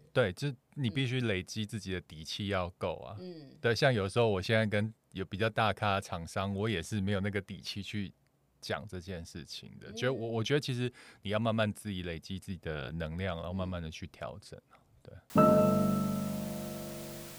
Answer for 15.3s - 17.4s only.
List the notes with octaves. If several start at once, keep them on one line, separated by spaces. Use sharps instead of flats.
G1 A3 D#5 E6